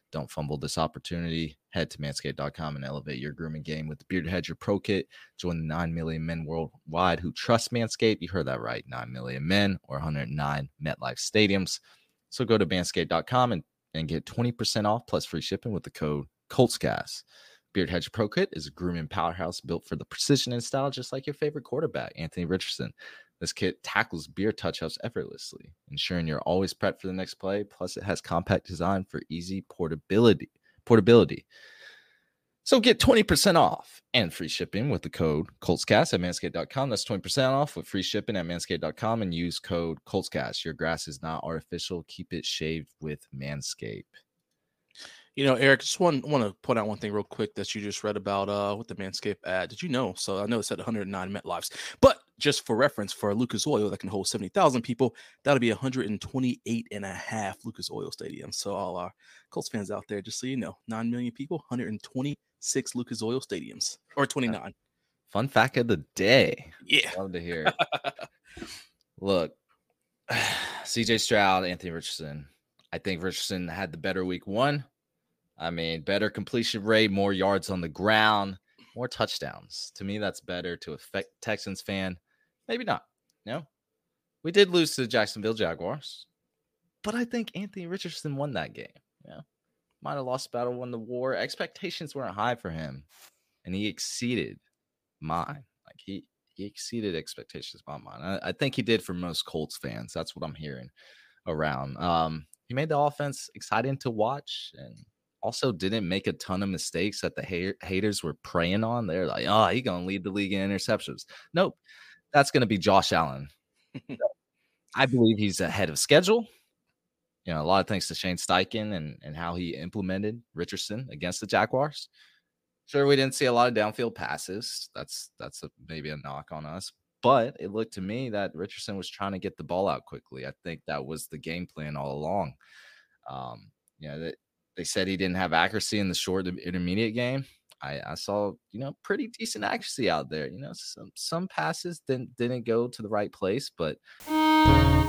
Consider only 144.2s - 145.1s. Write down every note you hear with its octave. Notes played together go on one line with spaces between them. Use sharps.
D#4
D#1 C#3